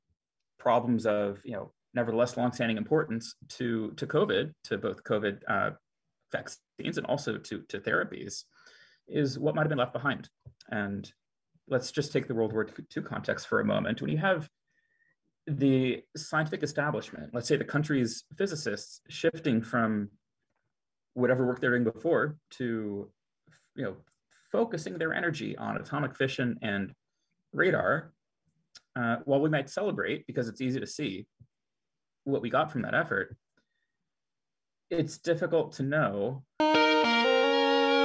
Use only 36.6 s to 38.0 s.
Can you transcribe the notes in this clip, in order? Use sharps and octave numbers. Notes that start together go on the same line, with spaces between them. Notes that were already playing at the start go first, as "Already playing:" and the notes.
Already playing: D#4
A#4
A#3 A#4
C4
C#4